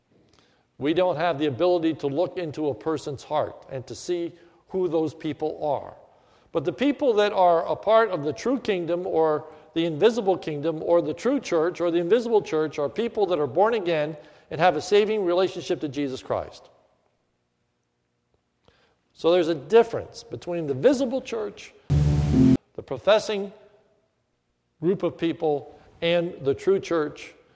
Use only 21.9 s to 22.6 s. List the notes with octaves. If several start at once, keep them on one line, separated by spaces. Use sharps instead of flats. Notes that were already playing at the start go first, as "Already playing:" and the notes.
Already playing: E1 D2 D3
C3 F3 A3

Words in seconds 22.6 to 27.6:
the professing group of people and the true church,